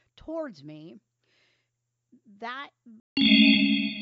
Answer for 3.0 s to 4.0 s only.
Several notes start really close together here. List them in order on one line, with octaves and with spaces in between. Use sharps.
C#4 A3 G#3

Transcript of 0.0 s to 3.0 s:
towards me, that